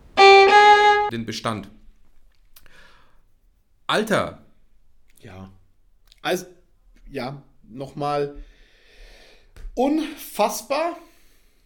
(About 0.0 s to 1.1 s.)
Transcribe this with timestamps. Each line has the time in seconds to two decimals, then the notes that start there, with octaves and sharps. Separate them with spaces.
0.18 G4
0.49 G#4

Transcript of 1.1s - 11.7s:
den Bestand. Alter, Ja. Also, ja, nochmal unfassbar